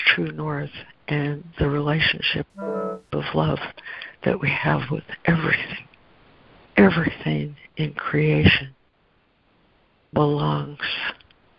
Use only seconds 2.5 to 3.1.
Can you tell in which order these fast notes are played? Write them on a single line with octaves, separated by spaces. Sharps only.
G3 E3 D3 F#3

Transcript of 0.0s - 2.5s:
true north and the relationship